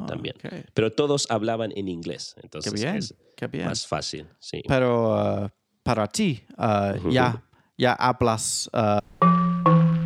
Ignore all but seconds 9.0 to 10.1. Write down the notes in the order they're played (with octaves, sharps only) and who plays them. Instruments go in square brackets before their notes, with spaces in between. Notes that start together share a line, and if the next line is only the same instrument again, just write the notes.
[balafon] F3
E3